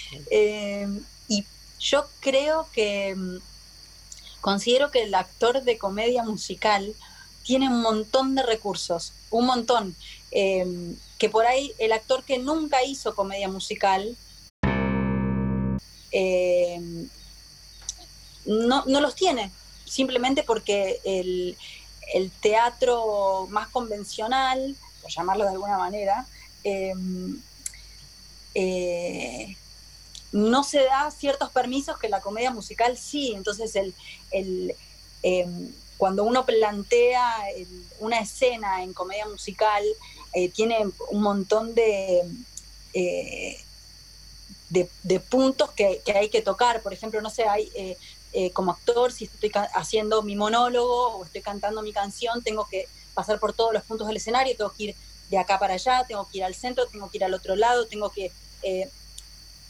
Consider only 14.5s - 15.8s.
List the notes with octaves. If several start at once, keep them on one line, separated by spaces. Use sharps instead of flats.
C2 A#2